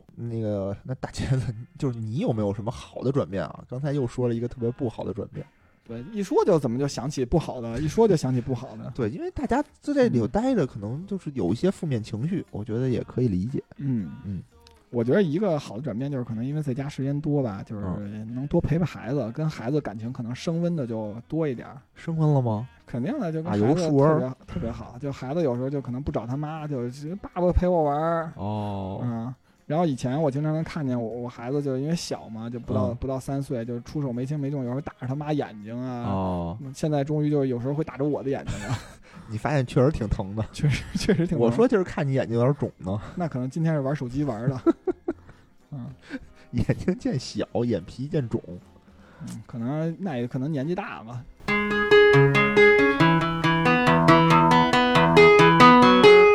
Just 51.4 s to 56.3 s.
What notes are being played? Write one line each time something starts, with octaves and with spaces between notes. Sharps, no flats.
G#3
G#4
G#4
C#3
G#3
G#4
C#4
E3
E3
E3
B3
E2
E3
E2
B3
B3
E2
G#4
E3
B3
F#3
G#4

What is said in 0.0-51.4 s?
那个，那大茄子，就是你有没有什么好的转变啊？刚才又说了一个特别不好的转变。对，一说就怎么就想起不好的，一说就想起不好的。对，因为大家在这里头待着，可能就是有一些负面情绪，我觉得也可以理解。嗯嗯，我觉得一个好的转变就是可能因为在家时间多吧，就是能多陪陪孩子，跟孩子感情可能升温的就多一点儿。升温了吗？肯定的，就跟孩子特别特别好。就孩子有时候就可能不找他妈，就爸爸陪我玩儿，哦，嗯。然后以前我经常能看见我我孩子就因为小嘛，就不到、嗯不到三岁，就出手没轻没重，有时候打着他妈眼睛啊。现在终于就是有时候会打着我的眼睛了，你发现确实挺疼的。确实确实挺疼。我说就是看你眼睛有点肿呢， 那可能今天是玩手机玩的，嗯眼睛见小，眼皮见肿。嗯，可能那也可能年纪大了，